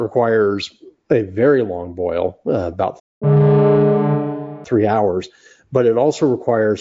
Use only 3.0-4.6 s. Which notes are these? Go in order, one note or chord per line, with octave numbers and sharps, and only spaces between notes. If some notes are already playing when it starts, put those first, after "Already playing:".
D3 G#3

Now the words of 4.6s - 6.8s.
three hours, but it also requires